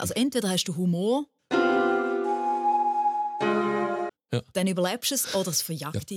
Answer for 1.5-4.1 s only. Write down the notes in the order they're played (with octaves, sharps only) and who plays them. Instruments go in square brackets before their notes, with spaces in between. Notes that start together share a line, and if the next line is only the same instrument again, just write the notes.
[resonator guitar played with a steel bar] B3 C4 F4 [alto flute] G4
[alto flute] G#5
[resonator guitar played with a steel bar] G3 G#3 [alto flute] F4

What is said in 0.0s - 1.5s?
Also entweder hast du Humor